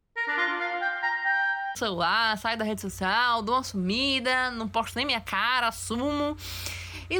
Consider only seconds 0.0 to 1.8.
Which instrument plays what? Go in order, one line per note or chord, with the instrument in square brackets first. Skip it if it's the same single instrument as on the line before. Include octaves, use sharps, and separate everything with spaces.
[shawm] A#4
D4
F4
F5
G5
A#5
G5